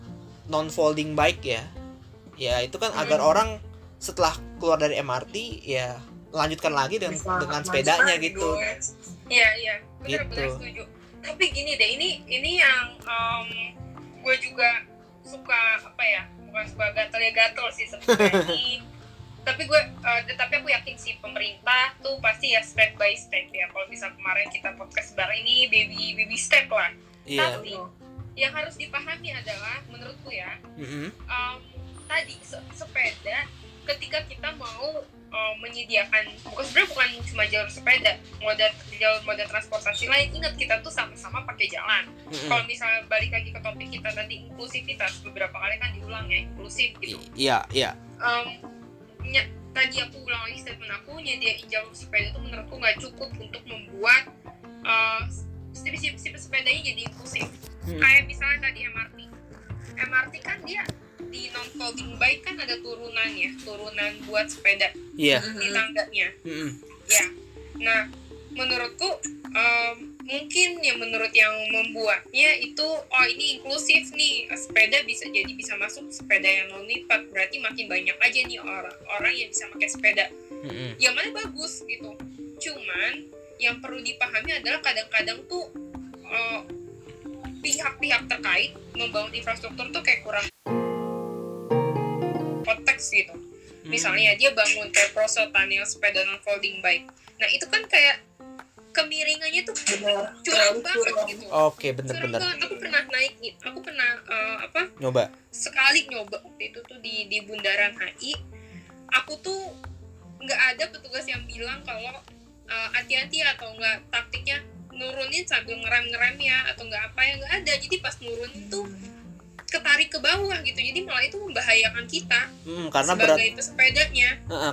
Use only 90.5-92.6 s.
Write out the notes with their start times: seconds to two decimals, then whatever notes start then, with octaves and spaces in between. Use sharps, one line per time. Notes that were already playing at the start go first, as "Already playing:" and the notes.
90.66 G#2 F3 A#3 G#4
91.70 C3 D#3 A#3 A#4
91.95 G#4
92.22 F4
92.35 F4
92.39 D#4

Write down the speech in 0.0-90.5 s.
non folding bike ya ya itu kan agar Hmm. orang setelah keluar dari MRT ya lanjutkan lagi dengan Bisa dengan sepedanya gitu. Iya iya benar Gitu. benar setuju. Tapi gini deh ini ini yang em, gue juga suka apa ya bukan suka gatel ya gatel sih sebenarnya. Tapi gue eh, tapi aku yakin sih pemerintah tuh pasti ya step by step ya. Kalau misal kemarin kita podcast bareng ini baby baby step lah. iya Tapi yang harus dipahami adalah menurutku ya Mm-mm. um, tadi se- sepeda ketika kita mau um, menyediakan bukan sebenarnya bukan cuma jalur sepeda moda jalur moda transportasi lain. Ingat kita tuh sama-sama pakai jalan. Kalau misalnya balik lagi ke topik kita tadi inklusivitas beberapa kali kan diulang ya inklusif gitu. Iya iya. Um, ny- tadi aku ulang lagi statement aku nyediain jalur sepeda itu menurutku nggak cukup untuk membuat uh, si sepedanya jadi inklusif. Mm. kayak misalnya tadi MRT MRT kan dia di non folding bike kan ada turunan ya turunan buat sepeda iya. di tangganya. Mm-mm. ya. Nah, menurutku em, mungkin ya menurut yang membuatnya itu oh ini inklusif nih sepeda bisa jadi bisa masuk sepeda yang non lipat berarti makin banyak aja nih orang orang yang bisa pakai sepeda. Mm-mm. yang mana bagus gitu. Cuman yang perlu dipahami adalah kadang-kadang tuh eh, pihak-pihak terkait membangun infrastruktur tuh kayak kurang